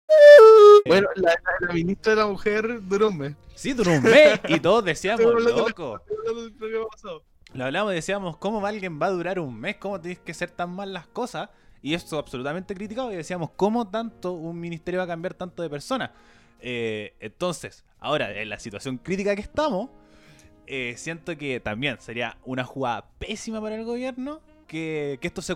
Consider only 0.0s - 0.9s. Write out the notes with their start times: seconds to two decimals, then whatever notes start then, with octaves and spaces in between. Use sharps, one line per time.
0.10 D#5
0.18 D5
0.39 A4
0.59 G#4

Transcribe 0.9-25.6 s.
Bueno, la, la- la ministra de la mujer duró un mes. sí, duró un mes y todos decíamos, loco. Lo hablamos y decíamos, ¿cómo alguien va a durar un mes? ¿Cómo tienes que ser tan mal las cosas? Y esto absolutamente criticado. Y decíamos, ¿cómo tanto un ministerio va a cambiar tanto de personas? Eh, entonces, ahora, en la situación crítica que estamos, eh, siento que también sería una jugada pésima para el gobierno que, que esto se